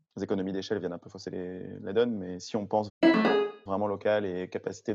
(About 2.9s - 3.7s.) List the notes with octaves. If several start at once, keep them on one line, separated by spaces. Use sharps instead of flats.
E4
A3
G#4